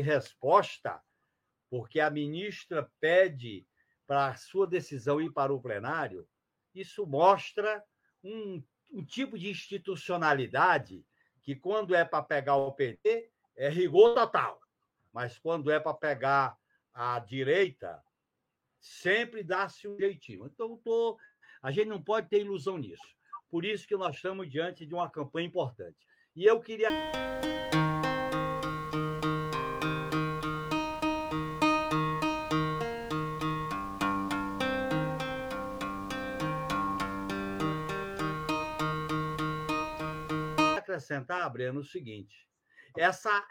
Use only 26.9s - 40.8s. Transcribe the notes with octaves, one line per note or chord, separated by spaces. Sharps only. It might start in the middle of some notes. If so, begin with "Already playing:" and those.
Already playing: D#4
C4
D#4
D#3
C4
D#3
D#3
D#3
D#3
C3
D#3
D#3
D#3
D#4
D#4
D#3
D#4
D#3
D#4
D#3
A#3
D#3
D#3
G2
G2
G2
C4
D#3
C4
G2
G2
C4
D#3
G2
G2
G3
D#3
G3
D#3
D#4
D#3
D#3
D#3
D#4
D#3
D#3
D#4